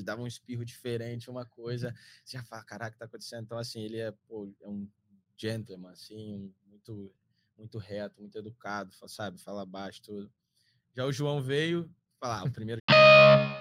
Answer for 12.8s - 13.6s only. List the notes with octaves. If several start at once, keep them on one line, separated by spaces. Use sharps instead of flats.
C#2 D#5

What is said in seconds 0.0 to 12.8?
dava um espirro diferente, uma coisa, você já fala, caraca, tá acontecendo? Então, assim, ele é, pô, é um gentleman, assim, muito muito reto, muito educado, sabe? Fala baixo, tudo. Já o João veio, falar, ah, o primeiro